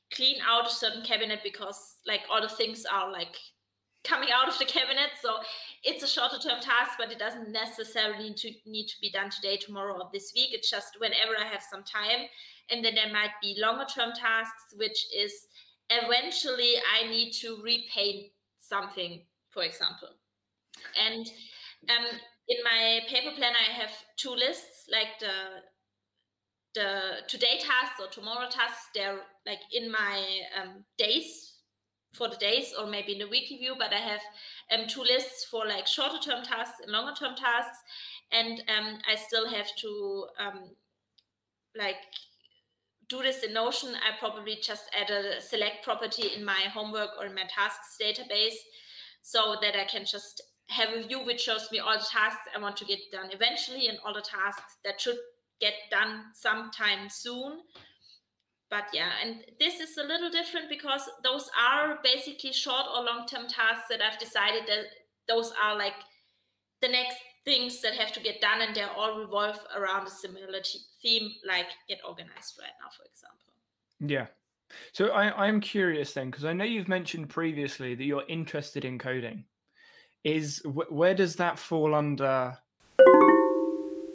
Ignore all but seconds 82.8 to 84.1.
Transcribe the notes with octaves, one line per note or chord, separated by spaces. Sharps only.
C5
F#4
D#4
G4
E4